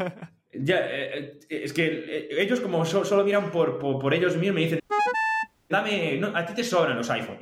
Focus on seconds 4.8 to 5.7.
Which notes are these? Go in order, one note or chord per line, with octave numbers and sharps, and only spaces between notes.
G#4
G#5
B4
A5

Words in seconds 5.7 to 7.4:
dame, a ti te sobran los iPhones.